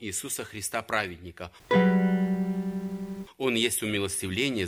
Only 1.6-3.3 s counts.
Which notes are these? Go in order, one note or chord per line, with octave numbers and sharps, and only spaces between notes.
F#3 G3 G#4 B4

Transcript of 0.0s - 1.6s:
Иисуса Христа праведника.